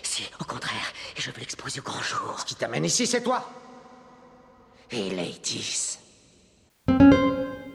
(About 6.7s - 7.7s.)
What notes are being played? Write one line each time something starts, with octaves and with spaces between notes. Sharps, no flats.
C4
C#4
C5